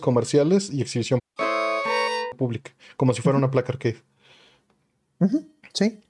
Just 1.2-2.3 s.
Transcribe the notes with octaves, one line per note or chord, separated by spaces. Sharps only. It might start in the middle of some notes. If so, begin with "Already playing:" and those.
A3 E4 C5 C#5 D#6
A3 B4 A#5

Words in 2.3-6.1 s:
pública, como si fuera una placa arcade. Sí,